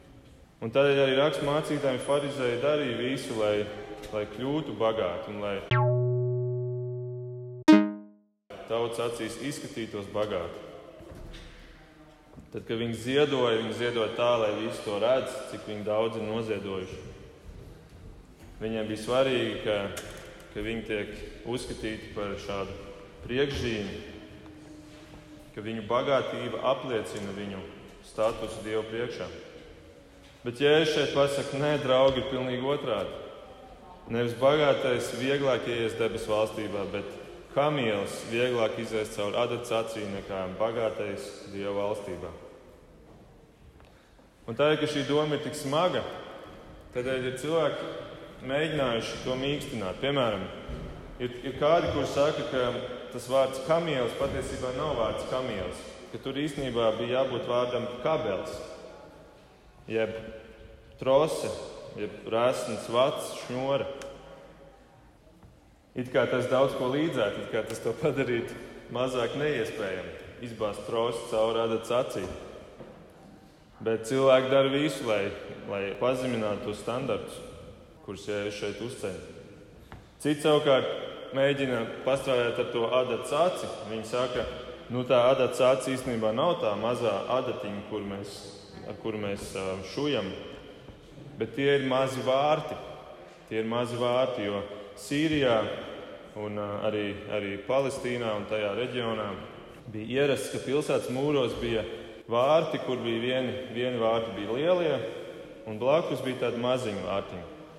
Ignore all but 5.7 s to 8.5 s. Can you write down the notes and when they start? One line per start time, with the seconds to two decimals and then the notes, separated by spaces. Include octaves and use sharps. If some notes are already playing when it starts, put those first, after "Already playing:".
5.71 B2
7.68 G#3 D#4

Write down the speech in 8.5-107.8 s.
tautas acīs izskatītos bagāti. Tad, kad viņi ziedoja, viņi ziedoja tā, lai visi to redz, cik daudz ir noziedojuši. Viņiem bija svarīgi, ka, ka viņi tiek uzskatīti par šādu priekšzīmi, ka viņu bagātība apliecina viņu statusu Dievu priekšā. Bet Jēzus šeit pasakā, nē, draugi, ir pilnīgi otrādi. Nevis bagātais vieglāk ieies debesu valstībā, bet kamielis vieglāk izies cauri adatas acīm nekā bagātais Dieva valstībā. Un tā, ka šī doma ir tik smaga, tad ir cilvēki, mēģinājuši to mīkstināt. Piemēram, ir, ir kādi, kuriem saka, ka tas vārds kamielis patiesībā nav vārds kamielis, ka tur īstenībā bija jābūt vārdam kabelis, jeb trose, jeb rēsns vats, šņora. It kā tas daudz ko līdzētu, it kā tas to padarītu mazāk neiespējami, izbāzt trosi cauri adatas acīm. Bet cilvēki dara visu, lai, lai pazeminātu tos standartus kurus Jēzus šeit uzceļ. Cits savukārt mēģina pastrādāt ar to adatas aci. Viņi saka, nu tā adatas aci īstenībā nav tā mazā adatiņa, kur mēs, ar kuru mēs šujam, bet tie ir mazi vārti. Tie ir mazi vārti, jo Sīrijā un arī, arī Palestīnā un tajā reģionā bija ierasts, ka pilsētas mūros bija vārti, kur bija vieni, vieni vārti bija lielie, un blakus bija tādi maziņi vārtiņi.